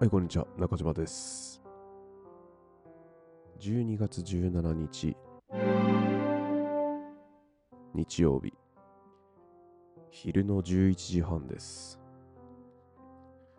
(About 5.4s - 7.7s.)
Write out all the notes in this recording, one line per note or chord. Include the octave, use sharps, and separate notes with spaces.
A2 G3 C4 D4 G4 C5
C4
D4
D4